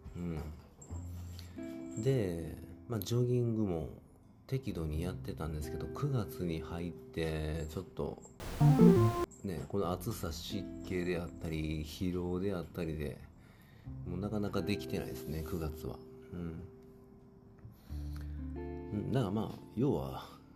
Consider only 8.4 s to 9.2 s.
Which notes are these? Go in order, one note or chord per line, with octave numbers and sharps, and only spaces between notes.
D3 A#3
C4
F3 A#3 A4
G4
A2 F4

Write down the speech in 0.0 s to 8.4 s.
うん。でまあジョギングも 適度にやってたんですけど9月に入ってちょっと